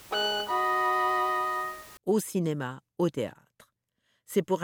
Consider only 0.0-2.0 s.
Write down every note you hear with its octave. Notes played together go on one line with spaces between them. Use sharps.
G#3 F#6
F#4 D#5 B5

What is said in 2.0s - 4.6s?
au cinéma, au théâtre. C'est pour